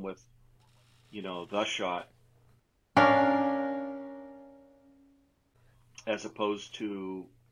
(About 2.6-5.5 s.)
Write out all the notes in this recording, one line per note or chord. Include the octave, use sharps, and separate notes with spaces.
C#4 D4 A#4 F5